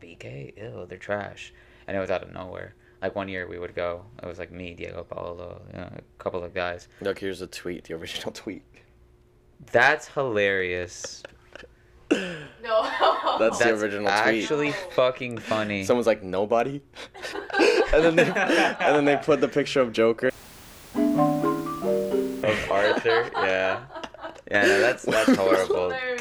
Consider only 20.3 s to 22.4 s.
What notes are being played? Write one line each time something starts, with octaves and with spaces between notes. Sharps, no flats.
A3 B3 D4 G#4 E5
D#3 C4 D4 D5 F#5 C6
C#4 E4 G#4 C6
D6
G3 F#4 A#4 D5
C4 G4 G#4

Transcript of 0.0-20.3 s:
BK, ew, they're trash," and it was out of nowhere. Like one year we would go. It was like me, Diego Paulo, you know, a couple of guys. Look, here's the tweet, the original tweet. That's hilarious. No. That's the original tweet. actually fucking funny. Someone's like nobody, and then they and then they put the picture of Joker.